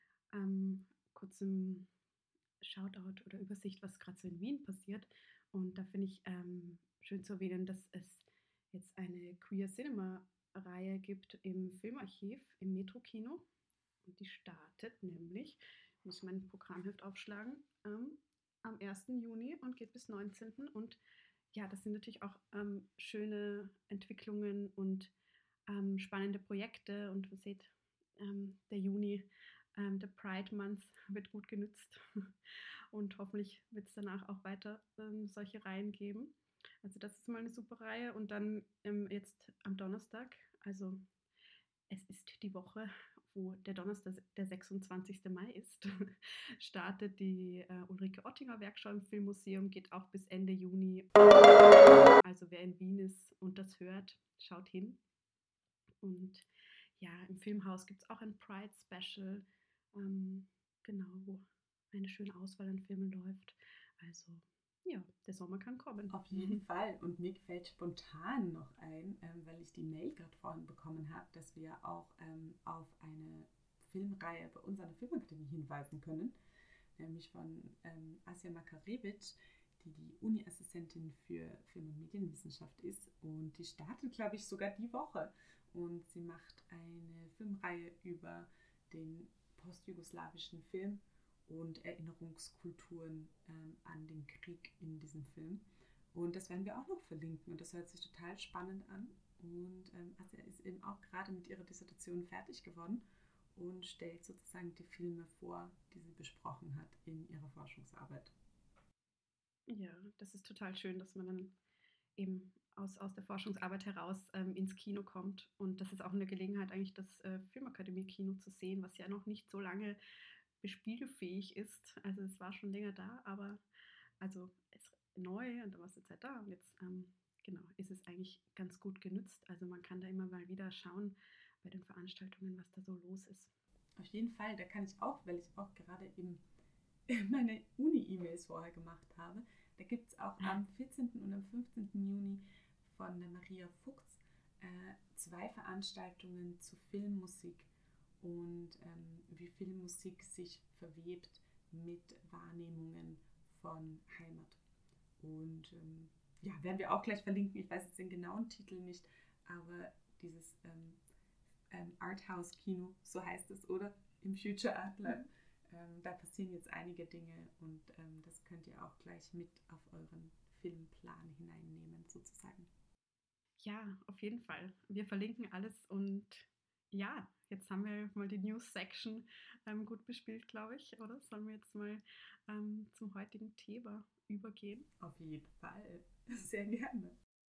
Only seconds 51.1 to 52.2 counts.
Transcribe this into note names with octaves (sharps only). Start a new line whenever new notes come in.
G#3
D5
F5
G#3
C#5
C#3
B4